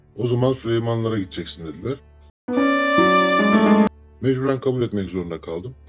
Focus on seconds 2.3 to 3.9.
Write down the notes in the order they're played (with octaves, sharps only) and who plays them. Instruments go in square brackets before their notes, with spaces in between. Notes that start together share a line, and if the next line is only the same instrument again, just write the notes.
[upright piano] B3
[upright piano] C#4 [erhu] D5
[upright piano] F#3
G#3
A3
G#3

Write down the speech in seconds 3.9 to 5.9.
Mecburen kabul etmek zorunda kaldım.